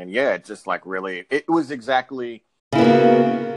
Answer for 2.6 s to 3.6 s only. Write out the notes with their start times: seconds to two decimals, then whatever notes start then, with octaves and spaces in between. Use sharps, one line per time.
2.72 C#3
2.75 E4
2.78 B3
2.81 A#3
2.84 F#4